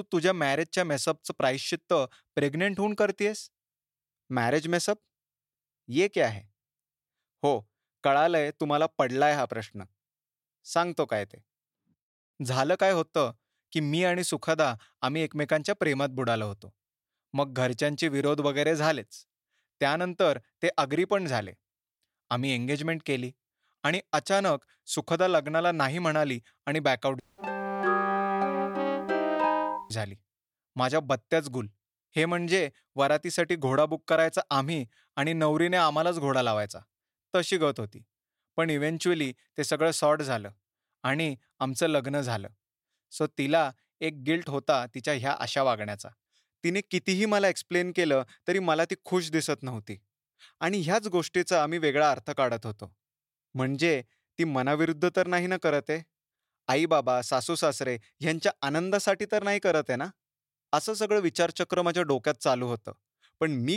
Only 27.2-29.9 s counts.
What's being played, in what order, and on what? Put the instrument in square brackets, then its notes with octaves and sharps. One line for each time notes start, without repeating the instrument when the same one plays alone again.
[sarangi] G3 [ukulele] C5 A5
[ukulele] F#4 A#4 [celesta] D#6 G#6
[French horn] C#4 [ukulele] G5
[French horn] C#4 [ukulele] D#4
[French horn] D#4 [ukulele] E4 G4 C5
[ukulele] C5 G#5 [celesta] A#5 B5